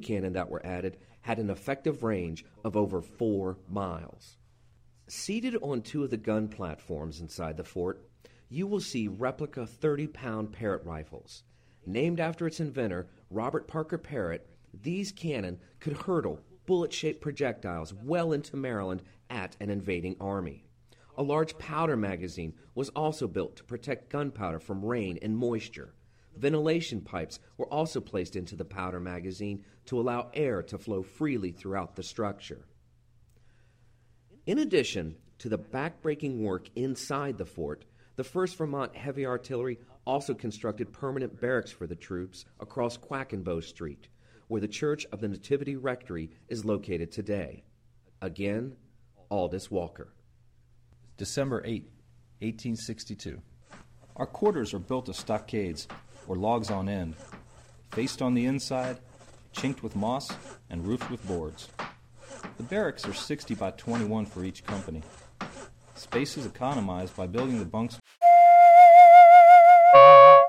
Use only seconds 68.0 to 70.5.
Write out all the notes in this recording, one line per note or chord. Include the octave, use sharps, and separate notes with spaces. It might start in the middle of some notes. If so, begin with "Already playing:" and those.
F5
C#5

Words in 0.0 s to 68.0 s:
cannon that were added had an effective range of over four miles. Seated on two of the gun platforms inside the fort, you will see replica 30 pound Parrott rifles. Named after its inventor, Robert Parker Parrott, these cannon could hurtle bullet shaped projectiles well into Maryland at an invading army. A large powder magazine was also built to protect gunpowder from rain and moisture. Ventilation pipes were also placed into the powder magazine to allow air to flow freely throughout the structure. In addition to the backbreaking work inside the fort, the 1st Vermont Heavy Artillery also constructed permanent barracks for the troops across Quackenbos Street, where the Church of the Nativity Rectory is located today. Again, Aldace Walker. December 8, 1862. Our quarters are built of stockades, or logs on end, faced on the inside, chinked with moss, and roofed with boards. The barracks are 60 by 21 for each company. Space is economized by building the bunks